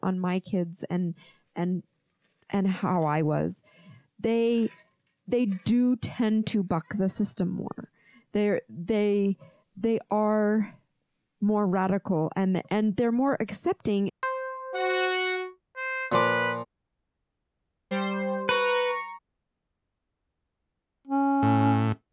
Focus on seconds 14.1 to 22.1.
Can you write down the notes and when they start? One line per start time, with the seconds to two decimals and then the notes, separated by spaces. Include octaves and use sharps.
14.23 C5
14.74 F#4 F#5
15.77 C5
16.12 A#2 F3 B4 D6
17.91 G3 C5
18.49 B4 A#5 C#6
21.07 C#4
21.42 A2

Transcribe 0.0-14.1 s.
on my kids and and and how I was, they they do tend to buck the system more. They they they are more radical and and they're more accepting.